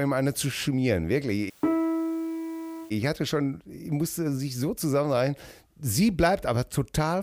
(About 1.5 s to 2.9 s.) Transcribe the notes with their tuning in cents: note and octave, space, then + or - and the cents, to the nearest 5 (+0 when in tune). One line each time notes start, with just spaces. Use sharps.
E4 -20